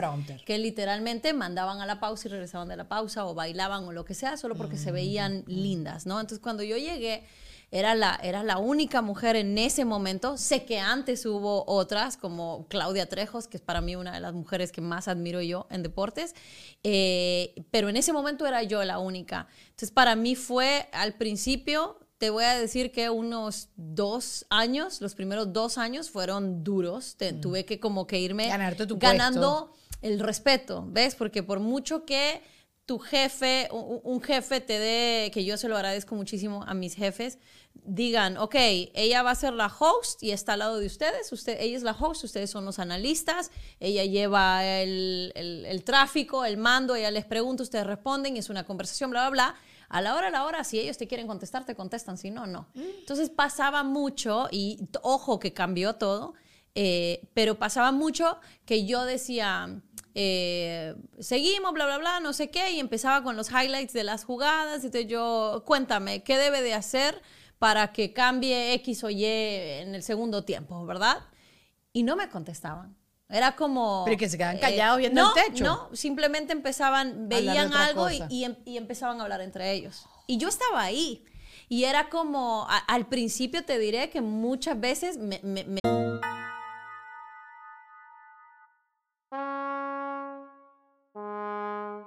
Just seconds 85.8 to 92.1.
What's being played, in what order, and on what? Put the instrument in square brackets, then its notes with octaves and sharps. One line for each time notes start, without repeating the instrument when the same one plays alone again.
[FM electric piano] A2 A#3 F4 A#4 D#5 F5
A5 A#5 D#6 F#6 A6 B6
[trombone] C#4
G#3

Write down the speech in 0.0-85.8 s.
prompter. que literalmente mandaban a la pausa y regresaban de la pausa o bailaban o lo que sea, solo porque Mm, se veían lindas, ¿no? Entonces cuando yo llegué, era la, era la única mujer en ese momento. Sé que antes hubo otras, como Claudia Trejos, que es para mí una de las mujeres que más admiro yo en deportes, eh, pero en ese momento era yo la única. Entonces para mí fue al principio te voy a decir que unos dos años, los primeros dos años fueron duros. Te- Tuve que como que irme Mm. Ganando el respeto, ¿ves? Porque por mucho que tu jefe, un, jefe te dé, que yo se lo agradezco muchísimo a mis jefes, digan, ok, ella va a ser la host y está al lado de ustedes, usted, ella es la host, ustedes son los analistas, ella lleva el, el- el tráfico, el mando, ella les pregunta, ustedes responden, es una conversación, bla, bla, bla. A la hora, a la hora, si ellos te quieren contestar, te contestan, si no, no. Entonces pasaba mucho y ojo que cambió todo, eh, pero pasaba mucho que yo decía, eh, seguimos, bla, bla, bla, no sé qué, y empezaba con los highlights de las jugadas. Entonces yo, cuéntame, ¿qué debe de hacer para que cambie X o Y en el segundo tiempo, verdad? Y no me contestaban. Era como... Pero que se quedaban callados viendo no, el techo. No, simplemente empezaban, veían algo y, y em- y empezaban a hablar entre ellos. Y yo estaba ahí. Y era como, a- al principio te diré que muchas veces me, me-